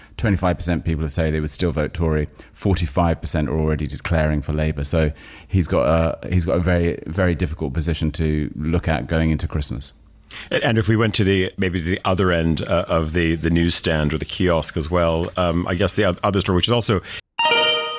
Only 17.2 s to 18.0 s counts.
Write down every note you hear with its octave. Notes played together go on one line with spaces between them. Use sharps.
A#5
D#5
A#4
D#5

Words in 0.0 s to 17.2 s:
Twenty five percent people say they would still vote Tory. Forty five percent are already declaring for Labour. So he's got a he's got a very very difficult position to look at going into Christmas. And if we went to the maybe the other end uh, of the the newsstand or the kiosk as well, um, I guess the other story, which is also